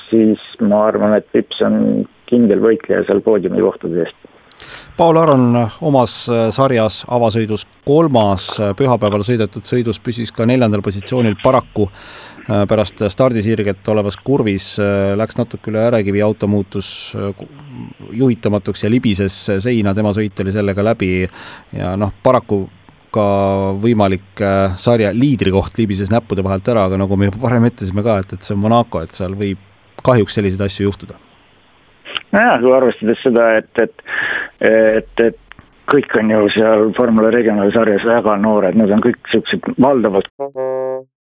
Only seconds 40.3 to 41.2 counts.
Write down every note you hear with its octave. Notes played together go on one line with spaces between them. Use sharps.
C#3
C3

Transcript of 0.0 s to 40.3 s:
siis ma arvan, et Vips on kindel võitleja seal poodiumi kohtade eest Paul Aron omas sarjas avasõidus kolmas, pühapäeval sõidetud sõidus püsis ka neljandal positsioonil, paraku äh, pärast stardisirget olevas kurvis äh, läks natuke üle ärekivi, auto muutus äh, juhitamatuks ja libises seina, tema sõit oli sellega läbi. Ja noh, paraku ka võimalik sarja liidrikoht libises näppude vahelt ära, aga nagu me juba varem ütlesime ka, et, et see on Monaco, et seal võib kahjuks selliseid asju juhtuda nojah, kui arvestades seda, et, et, et, et kõik on ju seal Formula regionaalsarjas väga noored, nad on kõik siuksed valdavalt